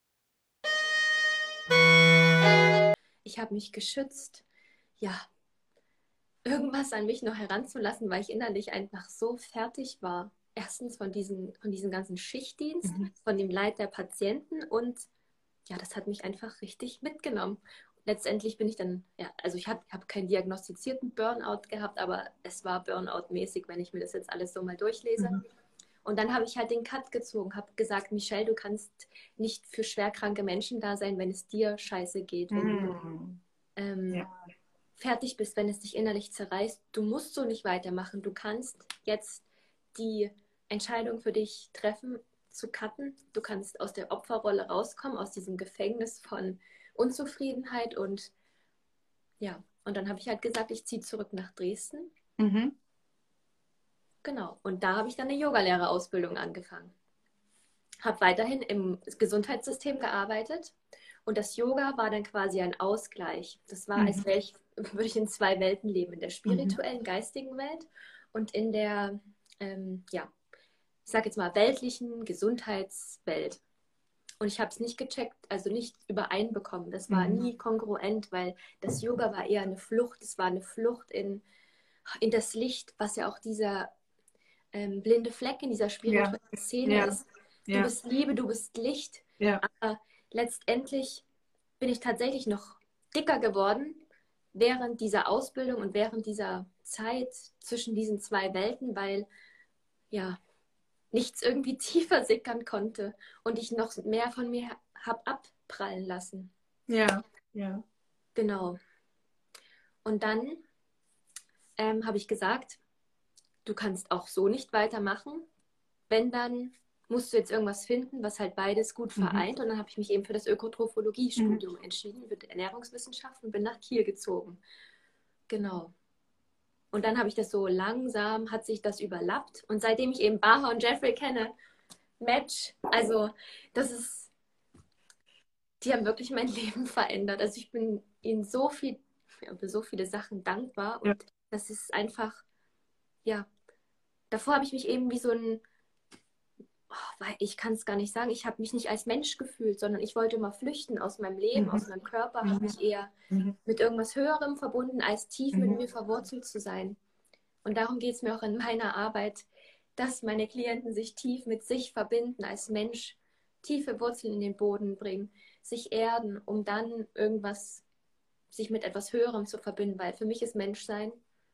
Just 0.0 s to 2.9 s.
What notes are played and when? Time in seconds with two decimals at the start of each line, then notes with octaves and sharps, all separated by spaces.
0.65 D#5
1.71 E3 B4 C#6
2.42 F#4 G#4 D#5